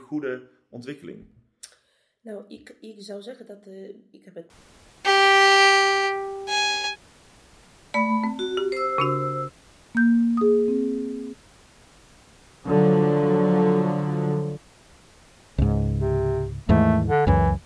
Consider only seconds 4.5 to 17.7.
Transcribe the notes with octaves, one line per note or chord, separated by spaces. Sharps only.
G4
G#5
A3 D5 B5
C4
F#4
G4
C5 E6
C#3 D4 F#4
A#3 G6
G#4 D#6
C4
D3 F3 F#3
C#2 G#2
C3
D#2 G#2 E3 A3
D3
C#2 F#2 E3